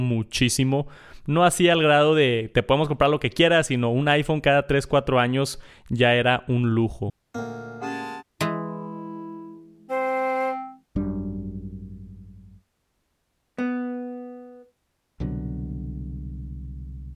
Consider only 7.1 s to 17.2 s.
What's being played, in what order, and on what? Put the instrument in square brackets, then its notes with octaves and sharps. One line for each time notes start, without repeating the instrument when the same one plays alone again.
[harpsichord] D2 A#3 [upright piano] A#2
[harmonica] G#3 A5 [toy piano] C#4 G4 F#5
[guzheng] E3 G#3 [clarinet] E4
[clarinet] C4 [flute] C5
[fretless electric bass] G#1 F#2 G3 D4
[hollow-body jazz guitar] B3
[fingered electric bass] C2 B2 D3 F#3